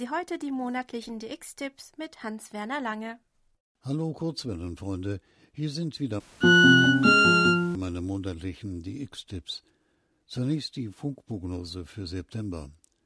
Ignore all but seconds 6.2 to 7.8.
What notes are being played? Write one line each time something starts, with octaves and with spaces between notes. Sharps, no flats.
F3 F#6
C3
C#4
G#3 F6
F3
F3